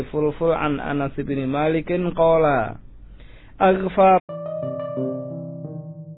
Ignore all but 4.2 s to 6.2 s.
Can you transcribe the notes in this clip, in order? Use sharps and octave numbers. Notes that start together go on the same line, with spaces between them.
E3 D5
D#5
C3 D5
D5
C3 D5
E3
D#3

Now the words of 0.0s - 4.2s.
فلفل عن أنس بن مالك قال أغفى